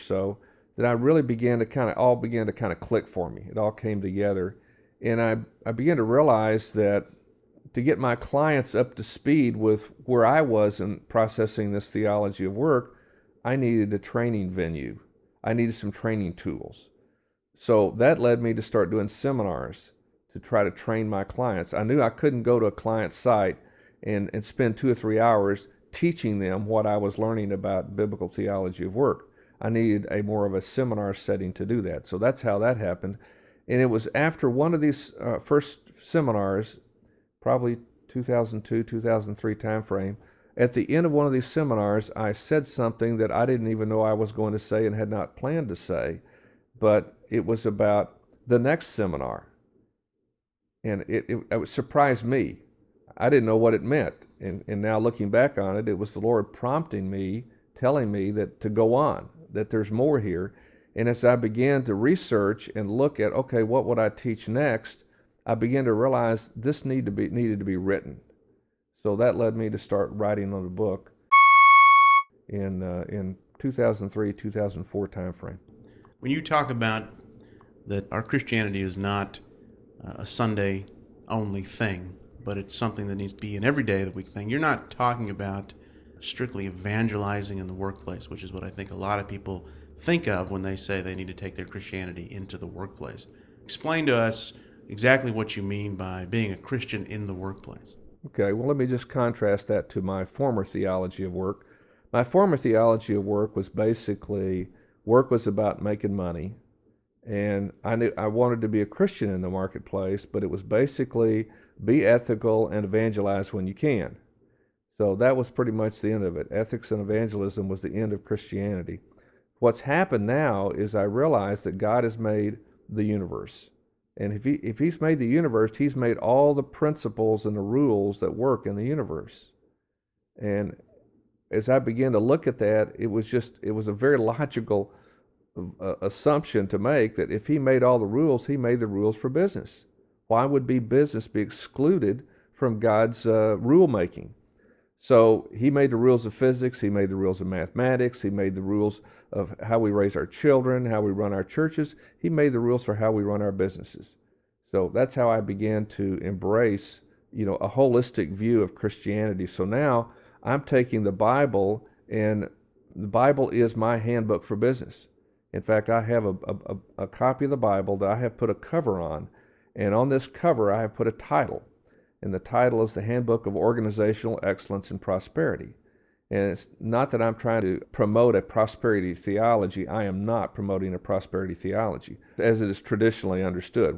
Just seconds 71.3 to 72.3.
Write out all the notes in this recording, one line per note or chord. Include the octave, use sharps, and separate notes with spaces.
C#6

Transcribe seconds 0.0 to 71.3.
so, that I really began to kind of all began to kind of click for me. It all came together, and I I began to realize that to get my clients up to speed with where I was in processing this theology of work, I needed a training venue. I needed some training tools. So that led me to start doing seminars to try to train my clients. I knew I couldn't go to a client site and, and spend two or three hours teaching them what I was learning about biblical theology of work. I needed a more of a seminar setting to do that. So that's how that happened. And it was after one of these uh, first seminars, probably 2002, 2003 timeframe. At the end of one of these seminars, I said something that I didn't even know I was going to say and had not planned to say, but it was about the next seminar. And it, it, it surprised me. I didn't know what it meant. And, and now looking back on it, it was the Lord prompting me, telling me that to go on, that there's more here. And as I began to research and look at, okay, what would I teach next? I began to realize this need to be needed to be written. So that led me to start writing on the book